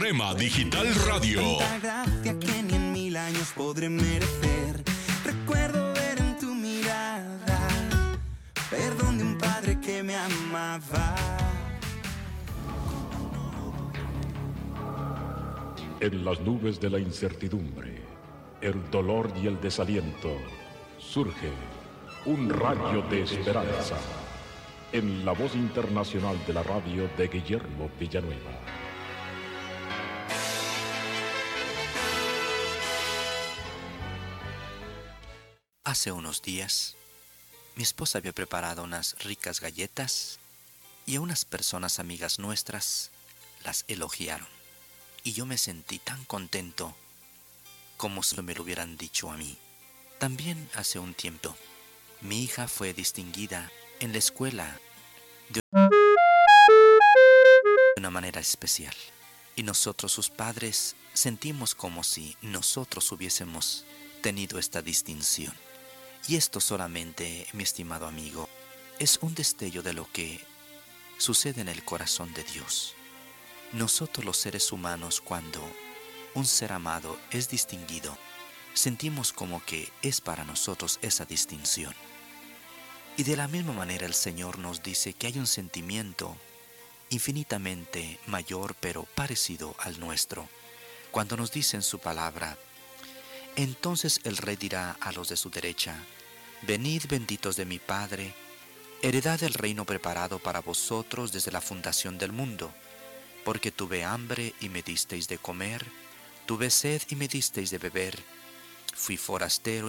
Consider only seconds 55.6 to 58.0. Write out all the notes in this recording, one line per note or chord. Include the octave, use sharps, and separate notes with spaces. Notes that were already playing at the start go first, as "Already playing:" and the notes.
G3
G#4
F5
G#5
A4
G#5
C5
C5
G#4
C5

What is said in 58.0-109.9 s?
una manera especial. Y nosotros, sus padres, sentimos como si nosotros hubiésemos tenido esta distinción. Y esto solamente, mi estimado amigo, es un destello de lo que sucede en el corazón de Dios. Nosotros los seres humanos cuando un ser amado es distinguido, sentimos como que es para nosotros esa distinción. Y de la misma manera el Señor nos dice que hay un sentimiento infinitamente mayor pero parecido al nuestro, cuando nos dice en su palabra, entonces el rey dirá a los de su derecha, Venid benditos de mi Padre, heredad del reino preparado para vosotros desde la fundación del mundo, porque tuve hambre y me disteis de comer, tuve sed y me disteis de beber, fui forastero